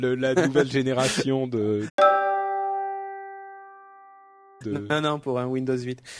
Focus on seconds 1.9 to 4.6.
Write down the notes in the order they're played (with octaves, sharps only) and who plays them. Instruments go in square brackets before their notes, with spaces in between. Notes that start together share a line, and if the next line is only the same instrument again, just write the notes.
[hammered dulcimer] G4 [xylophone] D5 E6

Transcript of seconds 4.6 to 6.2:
de... Non, non, pour un Windows 8.